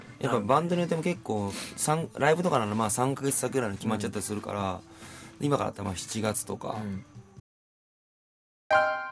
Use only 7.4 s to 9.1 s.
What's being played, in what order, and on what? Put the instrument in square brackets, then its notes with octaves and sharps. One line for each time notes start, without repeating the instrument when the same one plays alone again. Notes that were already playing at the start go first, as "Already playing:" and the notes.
[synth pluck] D#5 G#5 E6 [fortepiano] G5 C6 F6